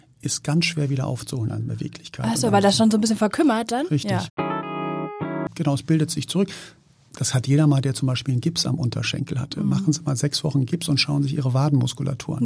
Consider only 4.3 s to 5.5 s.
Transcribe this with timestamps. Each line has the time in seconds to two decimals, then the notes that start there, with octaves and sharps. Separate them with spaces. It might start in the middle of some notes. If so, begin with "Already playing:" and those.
4.38 D#3 F#3 C#4 E4 G#4
4.50 A4
4.63 G#4
5.21 D#3 F#3 C#4 E4